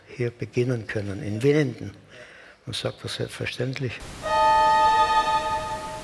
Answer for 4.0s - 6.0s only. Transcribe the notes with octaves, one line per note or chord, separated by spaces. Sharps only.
D#5 A5